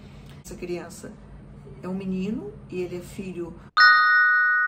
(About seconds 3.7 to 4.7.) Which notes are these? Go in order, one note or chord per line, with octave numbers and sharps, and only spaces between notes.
D#6 F#6 A#6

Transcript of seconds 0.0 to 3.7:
Essa criança é um menino e ele é filho